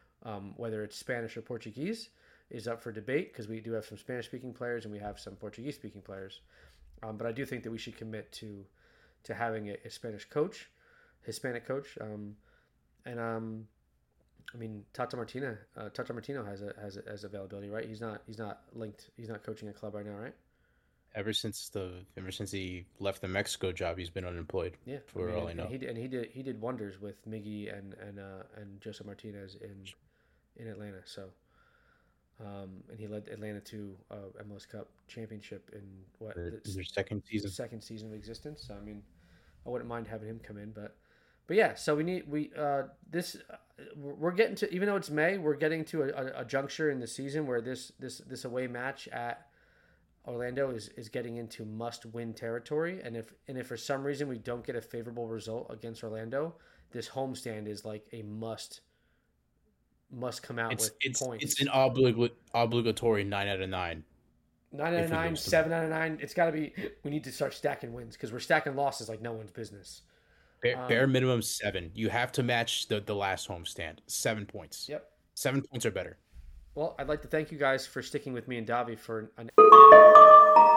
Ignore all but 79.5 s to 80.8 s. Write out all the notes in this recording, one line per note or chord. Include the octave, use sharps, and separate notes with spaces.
A4
C#6
D#5
D6
A#5